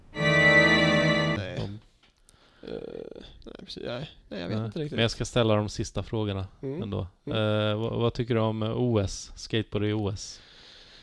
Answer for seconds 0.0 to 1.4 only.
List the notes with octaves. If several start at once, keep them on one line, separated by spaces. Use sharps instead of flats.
E2 D#3 E3 A3 D5 B6